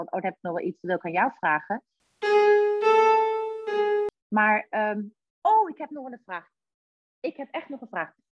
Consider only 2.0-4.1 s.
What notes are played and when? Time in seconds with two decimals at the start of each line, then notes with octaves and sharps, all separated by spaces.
2.23 G#4
2.81 A4
3.67 G#4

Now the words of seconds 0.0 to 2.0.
oh, dan heb ik nog wel iets, wil ik aan jou vragen.